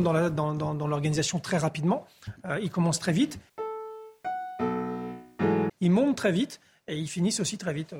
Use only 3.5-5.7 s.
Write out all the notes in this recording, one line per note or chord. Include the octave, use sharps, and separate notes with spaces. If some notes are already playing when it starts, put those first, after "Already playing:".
A4
F#5
B1 A4
G#2 E3 F#3 G#3 A3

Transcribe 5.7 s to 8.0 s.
Ils montent très vite. Et ils finissent aussi très vite.